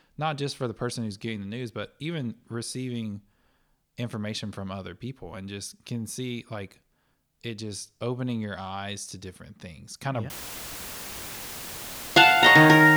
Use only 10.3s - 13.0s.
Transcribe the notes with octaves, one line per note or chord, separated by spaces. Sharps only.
F5 F#5 A5
C#5 D#5 A#5
D#3
A#4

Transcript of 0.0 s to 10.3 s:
not just for the person who's getting the news, but even receiving information from other people and just can see like it just opening your eyes to different things, kind of Yeah.